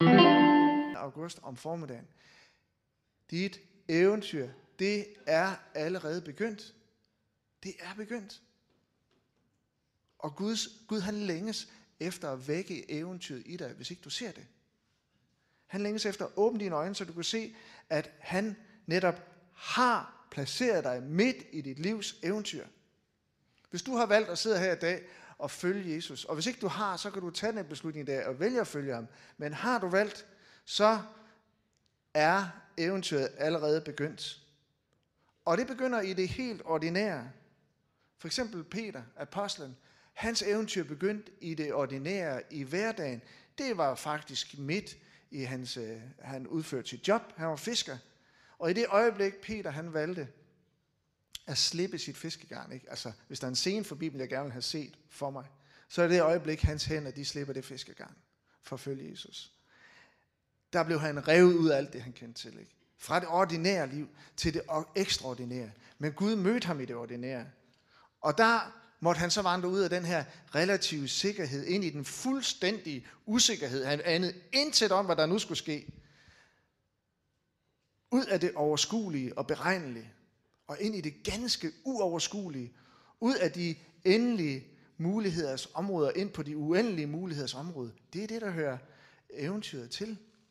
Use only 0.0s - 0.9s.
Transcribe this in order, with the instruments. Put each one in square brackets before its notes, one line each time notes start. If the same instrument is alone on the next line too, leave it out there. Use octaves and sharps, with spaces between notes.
[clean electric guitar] E3
B3
G3
F4
D4